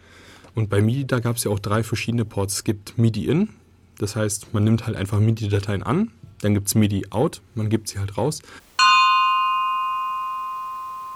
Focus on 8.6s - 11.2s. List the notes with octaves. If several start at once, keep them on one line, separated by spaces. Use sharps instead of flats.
C6 D#6 F#6 D#7 F7